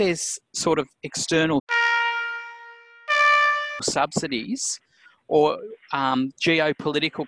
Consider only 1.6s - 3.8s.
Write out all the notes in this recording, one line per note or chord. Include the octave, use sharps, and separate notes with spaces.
A#4
D5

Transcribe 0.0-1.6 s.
there's sort of external